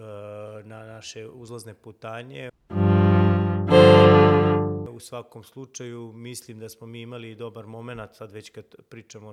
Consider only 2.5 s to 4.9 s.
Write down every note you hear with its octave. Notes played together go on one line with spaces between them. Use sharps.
G2 F3
G2 D3 F3 C5